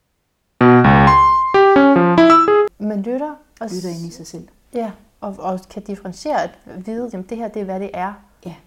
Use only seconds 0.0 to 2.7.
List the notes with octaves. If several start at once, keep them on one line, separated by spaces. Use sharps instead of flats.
B2
C#2
C6
G4
C#4
F3
E4
E6
G#4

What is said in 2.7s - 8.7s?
man lytter, og, Lytter ind i sig selv. ja, og, og kan differentiere at vide, at det her det er, hvad det er, Ja.